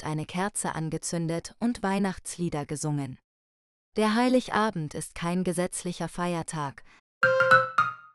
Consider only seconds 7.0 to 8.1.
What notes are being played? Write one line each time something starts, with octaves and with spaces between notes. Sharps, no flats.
C5 F6 G6
F6
E6 F#6
D#6 F6